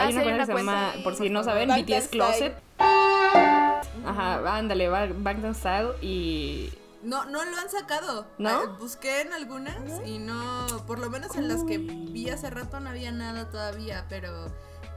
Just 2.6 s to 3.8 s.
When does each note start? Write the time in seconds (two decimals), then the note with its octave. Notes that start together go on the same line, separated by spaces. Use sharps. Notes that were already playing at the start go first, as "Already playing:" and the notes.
2.80 G4 A5
3.35 D4 F5 A5